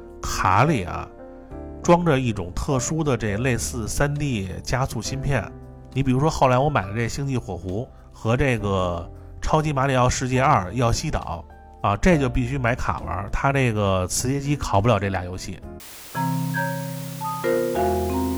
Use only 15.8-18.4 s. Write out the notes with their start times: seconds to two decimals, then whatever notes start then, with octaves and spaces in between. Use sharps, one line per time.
16.15 C3 E3 C4 A#5
16.54 C#5 A#5 G6 G#6
17.21 A5 D#6
17.44 B3 F4 A#4 C5
17.75 E2 G#3 F#4 E5 F5 G#5
18.10 C4 A#5